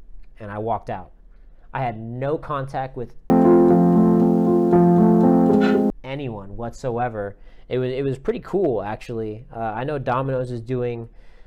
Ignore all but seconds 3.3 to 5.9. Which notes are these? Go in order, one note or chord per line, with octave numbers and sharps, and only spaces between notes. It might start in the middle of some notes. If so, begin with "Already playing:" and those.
Already playing: F3 A3 C4
F4
F3
A3
C4
F4
F3
A3
C4
G#3
G#3